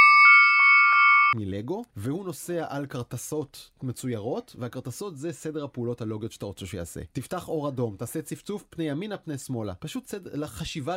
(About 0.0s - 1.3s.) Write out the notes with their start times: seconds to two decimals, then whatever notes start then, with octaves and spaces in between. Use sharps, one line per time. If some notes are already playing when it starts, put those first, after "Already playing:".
Already playing: D6 C#7
0.25 F6
0.59 C#6
0.93 F6